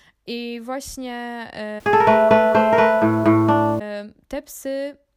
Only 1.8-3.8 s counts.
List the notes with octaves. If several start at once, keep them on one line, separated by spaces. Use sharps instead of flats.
G#4
A4
A#4
A3 B4
A3 B4
A3 C5
A#4
A3 B4
A2
A2
D4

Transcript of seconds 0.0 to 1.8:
I właśnie